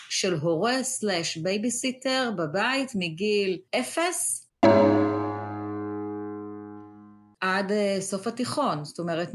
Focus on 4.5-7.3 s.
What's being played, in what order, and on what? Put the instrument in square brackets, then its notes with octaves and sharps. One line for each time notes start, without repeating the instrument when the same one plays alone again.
[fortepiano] G#2 [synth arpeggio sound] D#4 C#5 E5